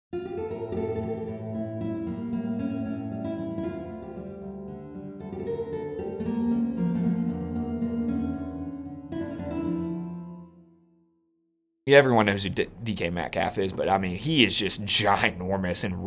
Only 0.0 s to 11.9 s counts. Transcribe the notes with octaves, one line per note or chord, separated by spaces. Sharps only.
F4
G4
A4
A2 A#4
G4
A2 A4
A4
E3 G4
A2
A2 E4
G3 E4
G3 A#3
A2 A#3
A2 C#4
A2 C#4
G3
E4
E3
E4
D2 F4
D2
G4
G3
D2
D3
G3
D2 A4
G4
A4
D3 A#4
D2 A4
G3 G4
A3
D2 A#3
D2 C#4
F3 A#3
A3
D3 A#3
E2 A#3
E2 A#3
D3 A#3
E2 C#4
D3
D3
D3
D3 E4
D4
C#4
E2 D4
E4
F3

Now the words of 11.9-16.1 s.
Everyone knows who D- DK Metcalf is, but I mean, he is just ginormous and